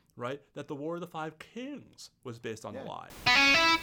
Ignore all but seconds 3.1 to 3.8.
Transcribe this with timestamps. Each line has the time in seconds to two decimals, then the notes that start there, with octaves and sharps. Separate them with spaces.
3.27 B3
3.35 C#4
3.54 E4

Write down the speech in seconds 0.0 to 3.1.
right? That the War of the Five Kings was based on a lie.